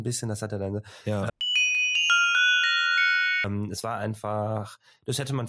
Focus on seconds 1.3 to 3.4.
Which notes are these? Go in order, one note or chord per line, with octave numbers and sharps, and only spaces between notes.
F#7
D#7
D#7
F7
F6
F#6
A#6
C#7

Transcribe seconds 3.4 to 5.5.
Ähm, es war einfach, das hätte man